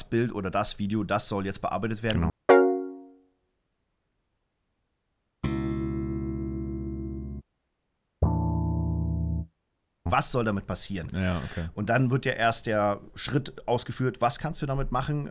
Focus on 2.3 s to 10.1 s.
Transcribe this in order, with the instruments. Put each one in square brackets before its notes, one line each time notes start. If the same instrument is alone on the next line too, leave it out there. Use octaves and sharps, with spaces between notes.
[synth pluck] C#4 F#4 A#4 F5
[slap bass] C#2 B2 [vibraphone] E4
[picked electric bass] D#2 A2 E3 D4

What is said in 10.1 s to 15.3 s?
und was soll damit passieren? ja, okay. Und dann wird ja erst der Schritt ausgeführt, was kannst du damit machen?